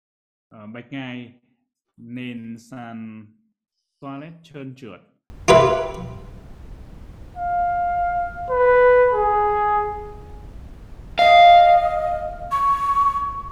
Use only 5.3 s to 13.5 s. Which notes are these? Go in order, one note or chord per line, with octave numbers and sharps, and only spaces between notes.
F4 G4 B4 E5
F5
B4
G#4
D#5 F5
C#6